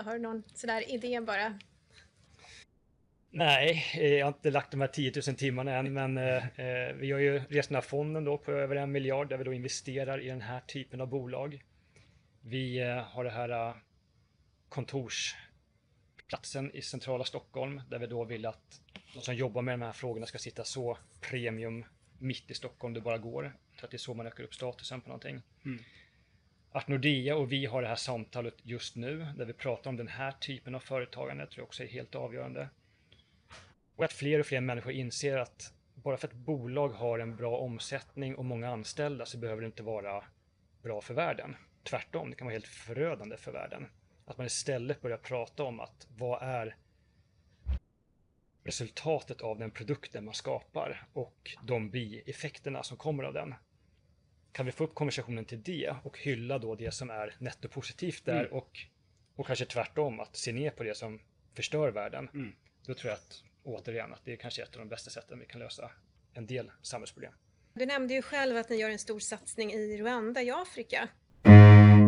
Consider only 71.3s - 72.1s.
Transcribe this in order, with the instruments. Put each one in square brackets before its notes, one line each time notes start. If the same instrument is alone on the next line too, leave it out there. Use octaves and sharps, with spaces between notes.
[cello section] G#2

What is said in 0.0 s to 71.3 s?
Har du någon sådär idé bara? Nej, jag har inte lagt de här 10 000 timmarna än, men eh, eh, vi har ju rest den här fonden då på över en miljard där vi då investerar i den här typen av bolag. Vi eh, har det här eh, kontorsplatsen i centrala Stockholm där vi då vill att de som jobbar med de här frågorna ska sitta så premium mitt i Stockholm det bara går. För att det är så man ökar upp statusen på någonting. Mm. Att Nordea och vi har det här samtalet just nu där vi pratar om den här typen av företagande tror jag också är helt avgörande. Och att fler och fler människor inser att bara för att ett bolag har en bra omsättning och många anställda så behöver det inte vara bra för världen. Tvärtom, det kan vara helt förödande för världen. Att man istället börjar prata om att vad är resultatet av den produkten man skapar och de bieffekterna som kommer av den. Kan vi få upp konversationen till det och hylla då det som är nettopositivt där mm. och, och kanske tvärtom att se ner på det som förstör världen. Mm. Då tror jag att återigen att det är kanske ett av de bästa sätten vi kan lösa en del samhällsproblem. Du nämnde ju själv att ni gör en stor satsning i Rwanda i Afrika.